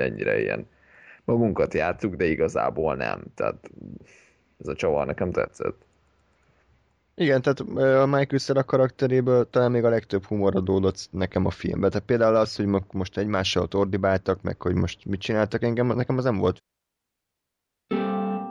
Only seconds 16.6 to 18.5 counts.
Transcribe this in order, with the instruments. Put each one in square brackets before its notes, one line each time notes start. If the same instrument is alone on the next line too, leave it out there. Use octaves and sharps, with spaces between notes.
[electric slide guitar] G3 A4 [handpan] A#3 C4 G4